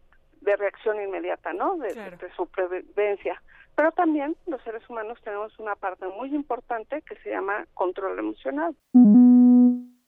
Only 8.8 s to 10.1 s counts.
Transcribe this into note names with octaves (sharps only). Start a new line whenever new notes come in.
B3
G#3
B3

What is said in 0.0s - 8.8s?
de reacción inmediata, ¿no? De, de supervivencia. Pero también los seres humanos tenemos una parte muy importante que se llama control emocional,